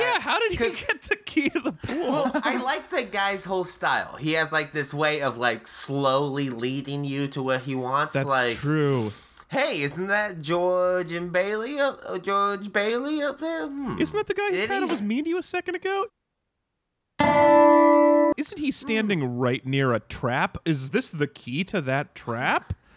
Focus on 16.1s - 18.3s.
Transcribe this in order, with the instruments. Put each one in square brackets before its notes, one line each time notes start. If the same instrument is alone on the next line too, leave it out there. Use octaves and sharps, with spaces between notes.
[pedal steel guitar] D4 E4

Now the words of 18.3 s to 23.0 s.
Isn't he standing right near a trap? Is this the key to that trap?